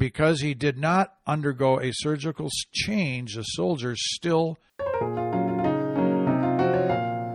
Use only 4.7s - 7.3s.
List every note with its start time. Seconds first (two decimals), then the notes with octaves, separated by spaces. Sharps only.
4.79 C#5
4.86 C5
4.94 A#4
5.01 A#2 G#4
5.17 F4
5.33 F#3 C#4 F4
5.48 F4
5.59 F4
5.64 C#3 D#4
5.96 F#3 A#3 C#4
6.27 C3 D#4
6.43 F4
6.59 F3 C4 F#4
6.74 C#5
6.89 A#2 F5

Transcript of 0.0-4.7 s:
because he did not undergo a surgical change, the soldier still